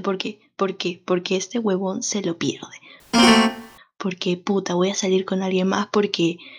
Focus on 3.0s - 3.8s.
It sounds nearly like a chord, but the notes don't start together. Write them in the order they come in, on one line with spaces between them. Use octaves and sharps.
A#3 C4 F#4 A3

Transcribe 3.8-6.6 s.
Porque puta, voy a salir con alguien más porque,